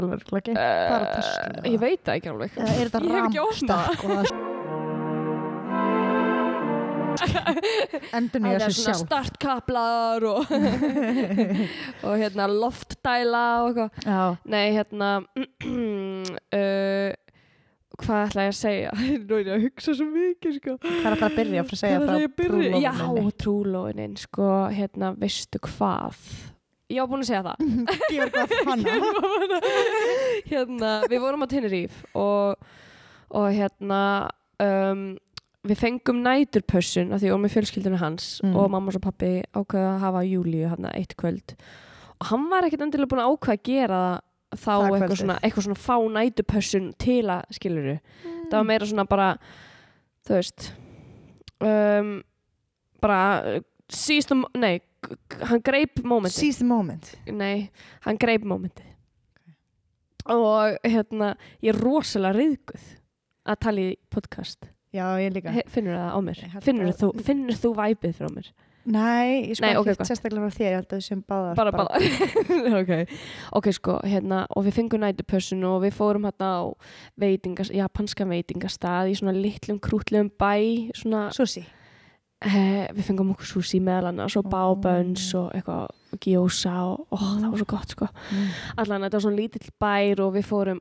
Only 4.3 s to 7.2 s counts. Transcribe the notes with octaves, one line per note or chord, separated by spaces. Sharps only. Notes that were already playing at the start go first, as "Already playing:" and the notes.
Already playing: A3 C4 F4 A#4 C#5
D#3 F#3 A#3
G3 B3 E4 A4 C5
D#3 F#3 A#3 D4